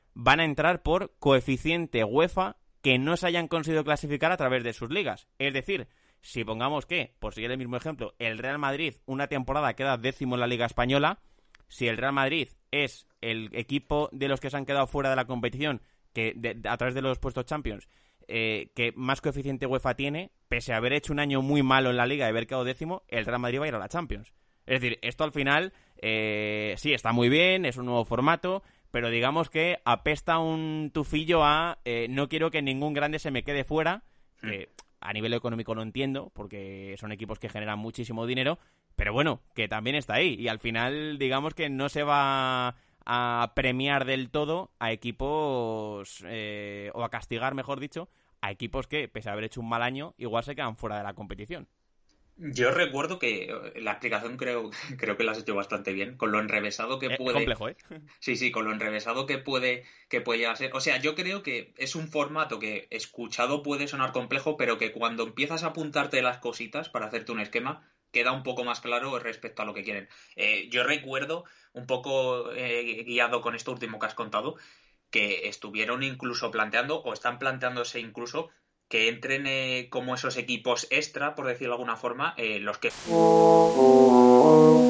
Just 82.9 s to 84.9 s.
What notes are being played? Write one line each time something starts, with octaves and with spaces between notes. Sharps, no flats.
E3 A3
C3 B3
B2
D#3 B3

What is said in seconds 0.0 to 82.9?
van a entrar por coeficiente UEFA que no se hayan conseguido clasificar a través de sus ligas. Es decir, si pongamos que, por seguir el mismo ejemplo, el Real Madrid una temporada queda décimo en la Liga Española, si el Real Madrid es el equipo de los que se han quedado fuera de la competición, que a través de los puestos Champions, eh, que más coeficiente UEFA tiene, pese a haber hecho un año muy malo en la Liga y haber quedado décimo, el Real Madrid va a ir a la Champions. Es decir, esto al final eh, sí está muy bien, es un nuevo formato, pero digamos que apesta un tufillo a eh, no quiero que ningún grande se me quede fuera, que a nivel económico no entiendo, porque son equipos que generan muchísimo dinero, pero bueno, que también está ahí. Y al final, digamos que no se va a premiar del todo a equipos, eh, o a castigar, mejor dicho, a equipos que, pese a haber hecho un mal año, igual se quedan fuera de la competición. Yo recuerdo que eh, la explicación creo, creo que la has hecho bastante bien, con lo enrevesado que puede. complejo, ¿eh? Sí, sí, con lo enrevesado que puede, que puede llegar a ser. O sea, yo creo que es un formato que escuchado puede sonar complejo, pero que cuando empiezas a apuntarte las cositas para hacerte un esquema, queda un poco más claro respecto a lo que quieren. Eh, yo recuerdo, un poco guiado con esto último que has contado, que estuvieron incluso planteando o están planteándose incluso que entren eh, como esos equipos extra, por decirlo de alguna forma, eh, los que